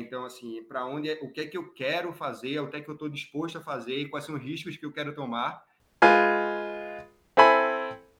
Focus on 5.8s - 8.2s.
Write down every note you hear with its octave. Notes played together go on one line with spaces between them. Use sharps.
G#3 F4 B4 G#5
C4 E4 A4 G#5 B5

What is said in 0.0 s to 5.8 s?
Então, assim, para onde é, o que é que eu quero fazer, o que é que eu estou disposto a fazer, quais são os riscos que eu quero tomar,